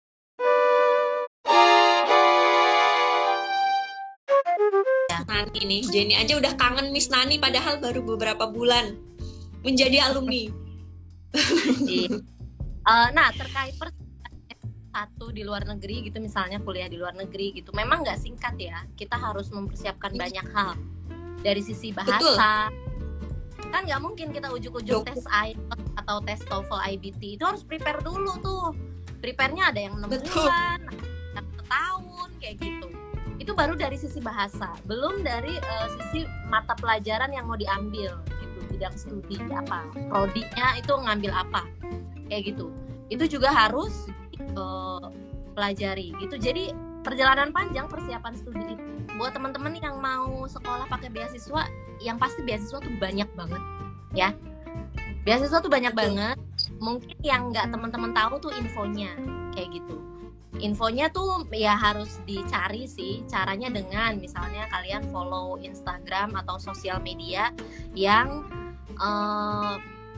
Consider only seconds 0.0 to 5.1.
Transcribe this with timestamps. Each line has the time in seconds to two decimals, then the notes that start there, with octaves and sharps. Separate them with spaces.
0.41 B4 D5
1.46 F4 G#4 D5 A#5
2.04 F4 G#4 B4 D5 F#5
3.26 G5
4.29 C#5
4.46 F5
4.58 G#4
4.71 G4
4.85 C5